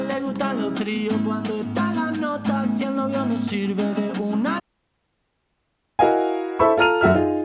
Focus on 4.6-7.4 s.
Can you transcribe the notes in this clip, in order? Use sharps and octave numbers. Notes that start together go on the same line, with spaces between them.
E4 F#4 A#4 D#5 F5 G#5
E4 A4 C5 E5 B5 C#6
F4 A4 A#5 F6 D#7 F7
F#2 F#4 E5 F6
D#4 F4 G#4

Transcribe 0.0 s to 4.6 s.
le gustan los tríos cuando está la nota, si el novio no sirve de una